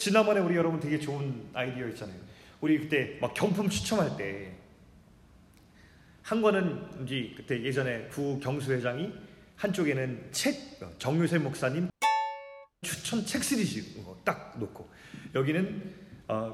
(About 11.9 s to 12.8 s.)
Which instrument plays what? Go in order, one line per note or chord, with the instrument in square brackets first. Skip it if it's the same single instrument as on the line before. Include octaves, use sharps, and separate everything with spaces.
[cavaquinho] C#5 A5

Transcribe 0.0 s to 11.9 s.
지난번에 우리 여러분 되게 좋은 아이디어 있잖아요. 우리 그때 막 경품 추첨할 때, 한 거는 이제 그때 예전에 구 경수회장이 한쪽에는 책 정유세 목사님